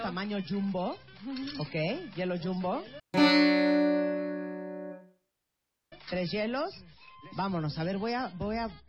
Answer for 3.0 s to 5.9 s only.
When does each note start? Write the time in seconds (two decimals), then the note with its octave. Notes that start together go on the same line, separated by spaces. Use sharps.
3.14 F#3 D4